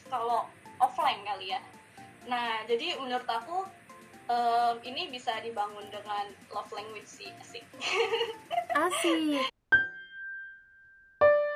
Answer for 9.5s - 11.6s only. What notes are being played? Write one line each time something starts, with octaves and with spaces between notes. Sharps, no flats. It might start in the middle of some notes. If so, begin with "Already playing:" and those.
G6
D5